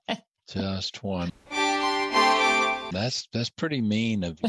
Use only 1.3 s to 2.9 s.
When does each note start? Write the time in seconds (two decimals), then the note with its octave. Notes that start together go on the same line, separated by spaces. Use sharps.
1.52 D4 G4 D6
1.81 C6
2.11 A3 C4 G4 C6
2.40 D6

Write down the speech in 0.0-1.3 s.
Just one.